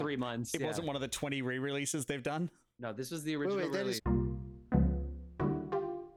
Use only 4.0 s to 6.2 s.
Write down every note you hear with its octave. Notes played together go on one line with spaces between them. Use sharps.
C2 A#2 G3 A#3 F4
C#2 C#3 F3 G#3 B3
D#2 D3 G3 E4 F#4
F4 G4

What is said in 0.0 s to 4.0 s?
three months. It yeah. wasn't one of the 20 re-releases they've done. No, this was the original wait, that is release.